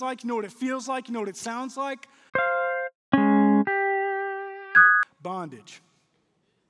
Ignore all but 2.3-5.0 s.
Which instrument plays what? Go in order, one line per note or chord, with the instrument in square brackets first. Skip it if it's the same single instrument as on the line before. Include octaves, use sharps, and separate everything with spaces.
[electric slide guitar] C5 F5
G#3 C#4
G4
[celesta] D#6 F#6 G#6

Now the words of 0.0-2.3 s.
like? You know what it feels like? You know what it sounds like?